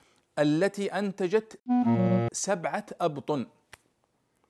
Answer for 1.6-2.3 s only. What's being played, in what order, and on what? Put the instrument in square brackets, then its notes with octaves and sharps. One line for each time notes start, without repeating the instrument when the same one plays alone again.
[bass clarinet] B3
[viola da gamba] A#2 [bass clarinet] A#3
[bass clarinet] F#3
F#3